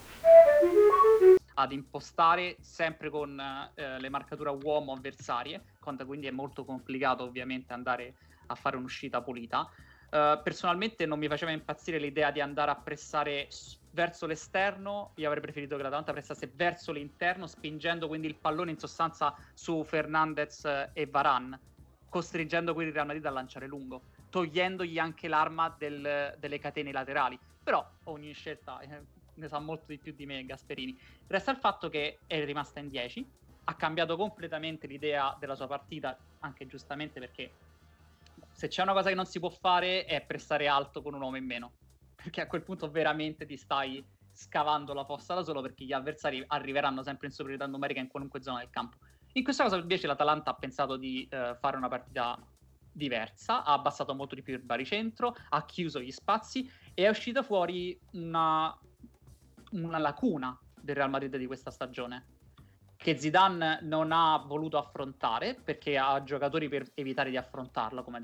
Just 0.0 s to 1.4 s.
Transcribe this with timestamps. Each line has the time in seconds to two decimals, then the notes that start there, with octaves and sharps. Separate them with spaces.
0.25 E5
0.46 D5
0.62 F4
0.75 G#4
0.91 C#6
1.03 A4
1.20 F#4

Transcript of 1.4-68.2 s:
ad impostare sempre con eh, le marcature uomo avversarie, quindi è molto complicato ovviamente andare a fare un'uscita pulita. Uh, personalmente non mi faceva impazzire l'idea di andare a pressare verso l'esterno, io avrei preferito che l'Atalanta pressasse verso l'interno, spingendo quindi il pallone in sostanza su Fernandez e Varan, costringendo quindi il Real Madrid a lanciare lungo, togliendogli anche l'arma del, delle catene laterali. Però ogni scelta eh, ne sa molto di più di me Gasperini. Resta il fatto che è rimasta in 10, ha cambiato completamente l'idea della sua partita, anche giustamente perché se c'è una cosa che non si può fare è prestare alto con un uomo in meno perché a quel punto veramente ti stai scavando la fossa da solo perché gli avversari arriveranno sempre in superiorità numerica in qualunque zona del campo. In questo caso invece l'Atalanta ha pensato di eh, fare una partita diversa, ha abbassato molto di più il baricentro, ha chiuso gli spazi e è uscita fuori una, una lacuna del Real Madrid di questa stagione. che Zidane non ha voluto affrontare perché ha giocatori per evitare di affrontarlo, come ad